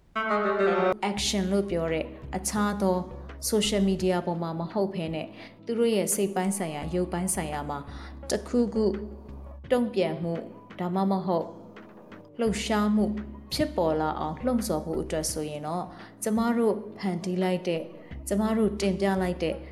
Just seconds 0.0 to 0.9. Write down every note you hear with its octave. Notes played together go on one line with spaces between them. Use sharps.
A3
G#3
G3
G3
F3
F#3